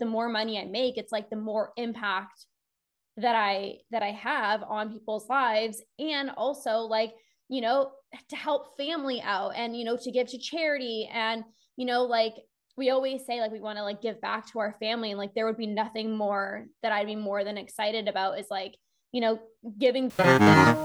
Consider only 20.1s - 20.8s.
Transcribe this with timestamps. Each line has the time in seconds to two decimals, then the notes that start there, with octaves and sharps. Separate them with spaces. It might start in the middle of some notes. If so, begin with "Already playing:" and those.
20.19 F#3
20.24 C3 F3
20.39 G#2
20.47 D#3
20.55 F#2
20.66 A#2